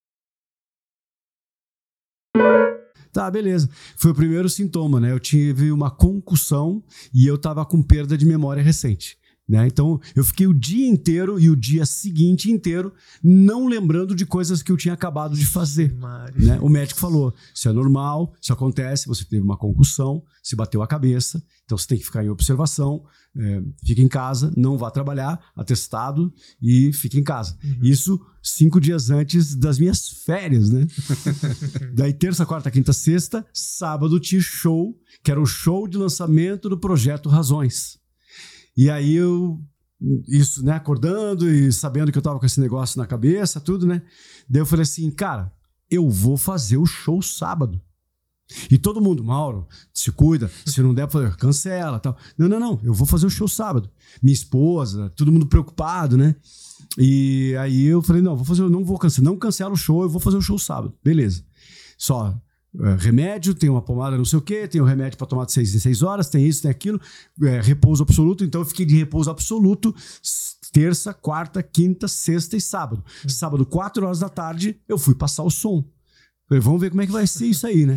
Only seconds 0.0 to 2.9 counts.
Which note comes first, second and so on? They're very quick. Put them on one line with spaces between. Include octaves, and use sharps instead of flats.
A3 B4 D5 A#4 C#5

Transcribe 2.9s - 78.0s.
Tá, beleza. Foi o primeiro sintoma, né? Eu tive uma concussão e eu tava com perda de memória recente. Né? Então, eu fiquei o dia inteiro e o dia seguinte inteiro não lembrando de coisas que eu tinha acabado de fazer. Né? O médico falou: isso é normal, isso acontece, você teve uma concussão, se bateu a cabeça, então você tem que ficar em observação, é, fica em casa, não vá trabalhar, atestado e fique em casa. Uhum. Isso cinco dias antes das minhas férias, né? Daí, terça, quarta, quinta, sexta, sábado tinha show, que era o show de lançamento do projeto Razões. E aí eu, isso, né, acordando e sabendo que eu tava com esse negócio na cabeça, tudo, né? Daí eu falei assim, cara, eu vou fazer o show sábado. E todo mundo, Mauro, se cuida, se não der, cancela tal. Não, não, não, eu vou fazer o show sábado. Minha esposa, todo mundo preocupado, né? E aí eu falei, não, vou fazer, não vou cancelar, não cancela o show, eu vou fazer o show sábado. Beleza. Só é, remédio, tem uma pomada não sei o que, tem o um remédio para tomar de 6 em 6 horas, tem isso, tem aquilo, é, repouso absoluto, então eu fiquei de repouso absoluto terça, quarta, quinta, sexta e sábado. Sábado, 4 horas da tarde, eu fui passar o som. Falei, vamos ver como é que vai ser isso aí, né?